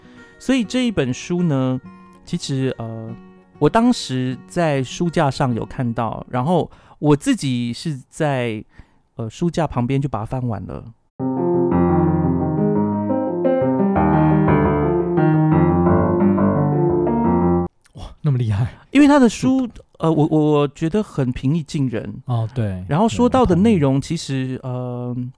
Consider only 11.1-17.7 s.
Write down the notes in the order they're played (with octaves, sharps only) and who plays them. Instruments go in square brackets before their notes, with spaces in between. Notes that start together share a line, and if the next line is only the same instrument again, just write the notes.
[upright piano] C3
F3
C3
F2
D#3
F2
C3
D#3
G#3
G#2
D#4
C4
F3
C4
C3
G3
D#2
D#3
G3
D2
D2
F3
F3
D#3
D#3
F2
F2
G1
F3
G2
G1
D3
F3
D2
A#3
F2
F2